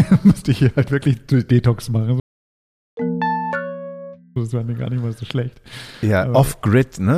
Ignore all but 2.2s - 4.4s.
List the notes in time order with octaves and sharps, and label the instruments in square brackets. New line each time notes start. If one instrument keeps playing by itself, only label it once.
[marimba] F3 B3 A#4
[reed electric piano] A5
[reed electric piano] C#5 [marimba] F6 F#6 A6